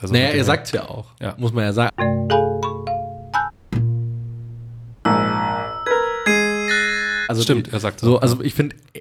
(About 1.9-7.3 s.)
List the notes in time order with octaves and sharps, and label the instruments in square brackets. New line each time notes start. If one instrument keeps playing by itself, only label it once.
[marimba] G2 C3 A3 D5
G#4 A4 F5 G#5 B5
B5 C#6
F5
G#5 A5 B5 E6 F#6 G6
[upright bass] A#2 F4
[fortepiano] A#1 G#2 [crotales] E6
[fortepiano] A#4 B4 [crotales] G#6
[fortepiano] G#3 [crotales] G#6 C7 D#7
[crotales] F#6 A6 A#6